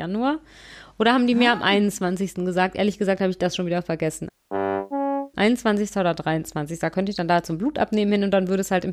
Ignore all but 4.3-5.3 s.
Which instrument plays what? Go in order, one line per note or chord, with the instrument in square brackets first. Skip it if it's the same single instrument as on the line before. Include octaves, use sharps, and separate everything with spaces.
[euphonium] G2
C#4